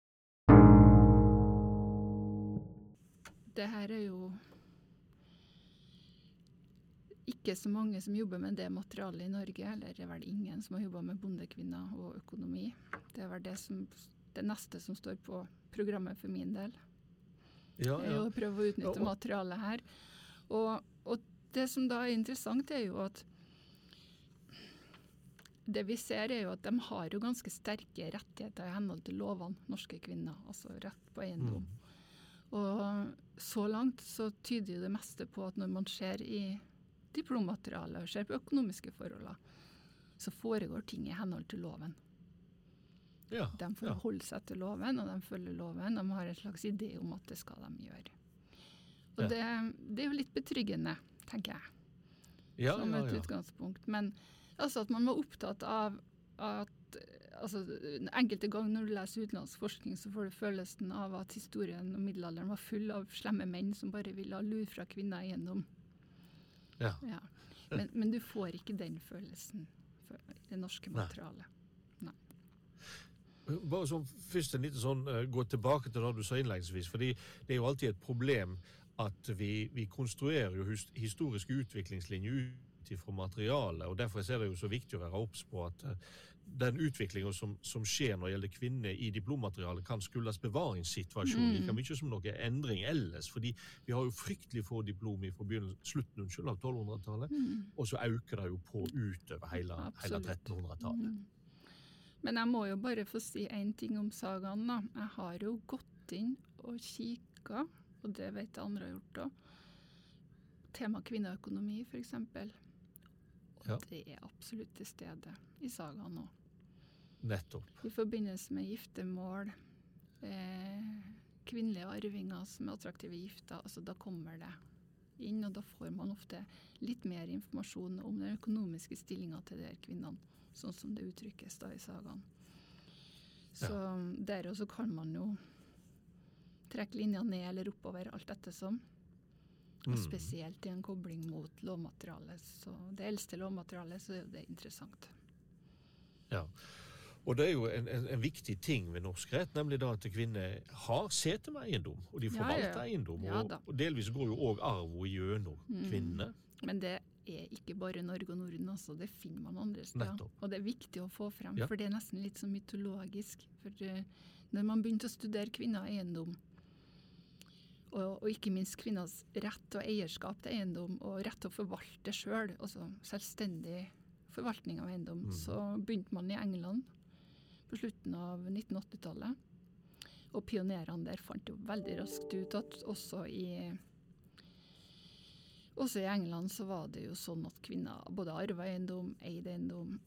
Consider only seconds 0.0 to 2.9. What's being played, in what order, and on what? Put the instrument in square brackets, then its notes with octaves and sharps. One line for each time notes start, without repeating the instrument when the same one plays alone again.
[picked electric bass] A#1 D4 [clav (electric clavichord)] G#2 D3 D#3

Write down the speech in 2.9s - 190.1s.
det her er jo ikke så mange som jobber med det materialet i Norge, eller det er vel ingen som har jobba med bondekvinner og økonomi. Det er vel det, som, det neste som står på programmet for min del. Ja, ja. å prøve å utnytte materialet her. Og, og det som da er interessant, er jo at det vi ser er jo at de har jo ganske sterke rettigheter i henhold til lovene, norske kvinner. Altså rett på eiendom. Og så langt så tyder jo det meste på at når man ser i diplommaterialet og ser på økonomiske forhold, så foregår ting i henhold til loven. ja, De ja. forholder seg til loven, og de følger loven. De har en slags idé om at det skal de gjøre. Og Ja. det, det er jo litt betryggende, tenker jeg, ja, som ja, et ja. utgangspunkt. Men altså at man var opptatt av at altså, Enkelte ganger når du leser utenlandsk forskning, så får du følelsen av at historien om middelalderen var full av slemme menn som bare ville ha lur fra kvinner igjennom. Ja. Ja. Men, men du får ikke den følelsen i det norske Nei. materialet. Bare sånn, først en liten sånn, eh, Gå tilbake til det du sa innledningsvis. fordi Det er jo alltid et problem at vi, vi konstruerer jo historiske utviklingslinjer ut fra materialet. og Derfor er det jo så viktig å være obs på at eh, den utviklinga som, som skjer når det gjelder kvinner i diplommaterialet, kan skyldes bevaringssituasjonen like mye som noe endring ellers. fordi vi har jo fryktelig få diplom fra slutten unnskyld, av 1200-tallet, og så øker det jo på utover hele, hele 1300-tallet. Mm. Men jeg må jo bare få si én ting om sagaen. da. Jeg har jo gått inn og kikka, og det vet jeg andre har gjort òg. Tema kvinneøkonomi, f.eks. Og Ja. det er absolutt til stede i sagaen òg. Nettopp. I forbindelse med giftermål, eh, kvinnelige arvinger som er attraktive gifter, altså da kommer det inn, og da får man ofte litt mer informasjon om den økonomiske stillinga til de her kvinnene, sånn som det uttrykkes da i sagaen. Så der også kan man jo trekke linja ned eller oppover, alt ettersom. Og Mm. spesielt i en kobling mot lovmaterialet. Så det eldste lovmaterialet, så er jo det interessant. Ja. Og det er jo en, en, en viktig ting ved norsk rett, nemlig da at kvinner har sete med eiendom, og de forvalter ja, ja. eiendom. Ja og. Mm. og delvis går jo òg arv gjennom kvinnene. Men det er ikke bare Norge og Norden, også, Det finner man andre steder. Nettopp. Og det er viktig å få frem, for det er nesten litt sånn mytologisk. For eh, når man begynte å studere kvinner og eiendom, og, og ikke minst kvinners rett og eierskap til eiendom, og rett til å forvalte sjøl, altså selvstendig forvaltning av eiendom, så begynte man i England på slutten av 1980-tallet. Og pionerene der fant jo veldig raskt ut at også i også i England så var det jo sånn at kvinner både arva eiendom, eide eiendom